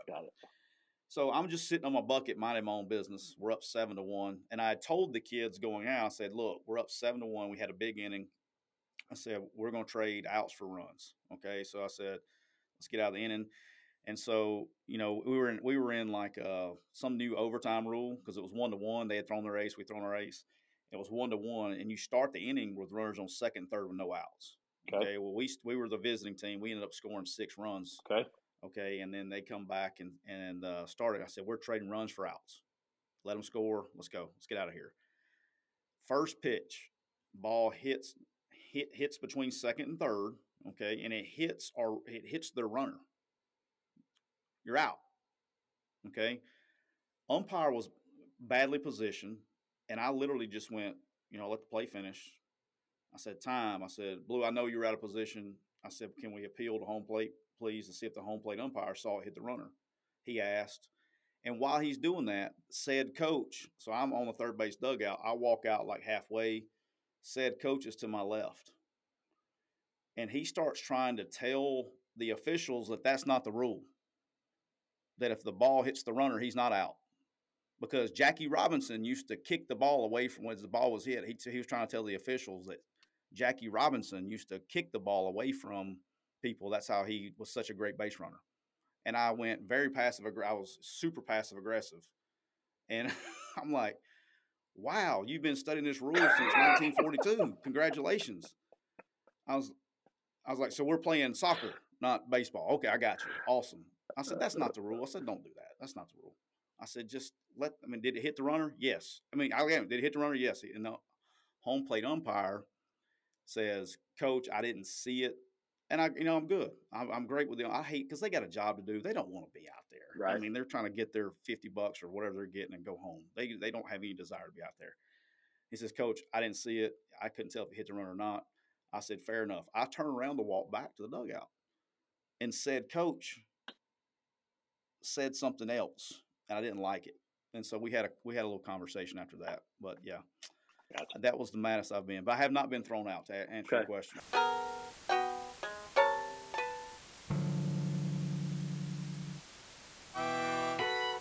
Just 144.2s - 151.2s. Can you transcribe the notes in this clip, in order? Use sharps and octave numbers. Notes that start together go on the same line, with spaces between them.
B3 G#4 A#4
B3 F#4 G5
G#3
C3 A#4 C#5 A5
B4 A5
D3 F3 F#3
B2 E3 E5 G5 D6
F#4 A4 B4 B5